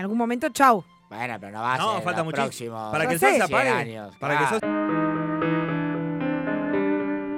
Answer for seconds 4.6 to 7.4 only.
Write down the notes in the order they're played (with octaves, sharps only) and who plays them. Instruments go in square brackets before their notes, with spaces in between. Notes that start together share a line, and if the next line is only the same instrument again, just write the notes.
[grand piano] G#3 [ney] D#4
[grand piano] E3
E3
E3
[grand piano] E3 [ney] D4
[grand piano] E3
C4
G#3
G3
G3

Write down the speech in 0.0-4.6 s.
algún momento, chau. Bueno, pero no va a No, ser falta los próximos Para que el sol se apague, 100 años, para que el sol